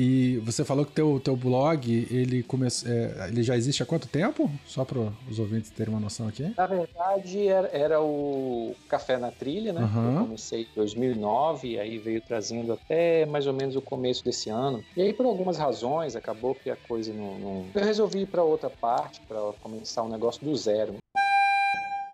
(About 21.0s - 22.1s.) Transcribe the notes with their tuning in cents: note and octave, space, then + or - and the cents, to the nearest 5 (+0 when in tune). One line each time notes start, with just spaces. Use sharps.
G5 +25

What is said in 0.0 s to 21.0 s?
e você falou que teu teu blog ele começou, é, ele já existe há quanto tempo? Só para os ouvintes terem uma noção aqui. Na verdade era, era o Café na Trilha, né? Uhum. Eu comecei em 2009, aí veio trazendo até mais ou menos o começo desse ano. E aí por algumas razões acabou que a coisa não, não... eu resolvi ir para outra parte para começar um negócio do zero.